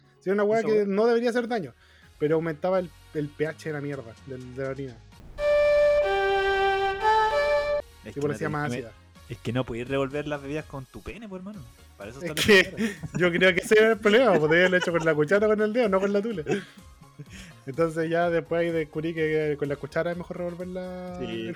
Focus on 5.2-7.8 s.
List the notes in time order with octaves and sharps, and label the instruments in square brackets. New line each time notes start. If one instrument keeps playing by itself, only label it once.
[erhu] D5
G4
A4
D5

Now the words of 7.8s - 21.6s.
Es que hacía más ácida. Es que no podéis revolver las bebidas con tu pene, pues, hermano. Para eso Es está la que yo creo que ese era el problema, podría haberlo hecho con la cuchara o con el dedo, no con la tula. Entonces ya después ahí descubrí que con la cuchara es mejor revolver la, Sí, el